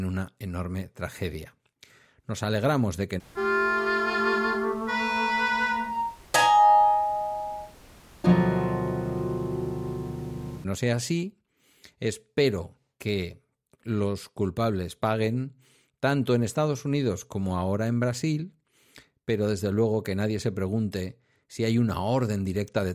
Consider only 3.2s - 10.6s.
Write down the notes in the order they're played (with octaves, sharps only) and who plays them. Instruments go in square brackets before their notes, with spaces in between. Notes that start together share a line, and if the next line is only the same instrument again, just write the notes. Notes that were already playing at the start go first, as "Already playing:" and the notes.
[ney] A3 [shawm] F4 [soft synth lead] G4
[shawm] B4 [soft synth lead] A#5
[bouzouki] D#5 G#5 A#5
[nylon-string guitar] D2 B2 D#3 F3 F#3 F4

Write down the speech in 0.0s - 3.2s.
una enorme tragedia. Nos alegramos de que